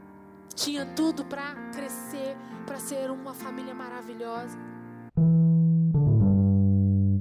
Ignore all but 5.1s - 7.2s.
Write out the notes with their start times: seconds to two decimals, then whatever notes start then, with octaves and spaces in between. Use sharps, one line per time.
5.17 E3
5.94 D3
6.06 A2
6.20 G2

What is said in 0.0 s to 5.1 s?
Tinha tudo para crescer, para ser uma família maravilhosa.